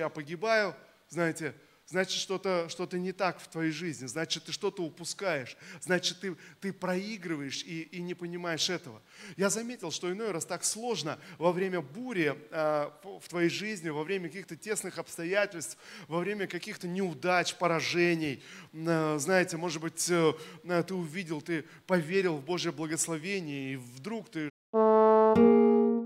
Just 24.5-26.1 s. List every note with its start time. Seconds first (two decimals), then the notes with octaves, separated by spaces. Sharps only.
24.75 A3
25.35 A#3 G#4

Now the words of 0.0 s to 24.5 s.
я погибаю? Знаете, значит что-то что не так в твоей жизни, значит ты что-то упускаешь, значит ты, ты проигрываешь и, и не понимаешь этого. Я заметил, что иной раз так сложно во время бури э, в твоей жизни, во время каких-то тесных обстоятельств, во время каких-то неудач, поражений. Э, знаете, может быть, э, ты увидел, ты поверил в Божье благословение, и вдруг ты